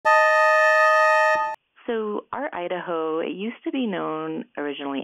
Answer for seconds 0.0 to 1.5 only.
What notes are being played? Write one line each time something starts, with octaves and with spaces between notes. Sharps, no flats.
D#5 A5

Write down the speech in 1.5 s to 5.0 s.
So Art Idaho, it used to be known originally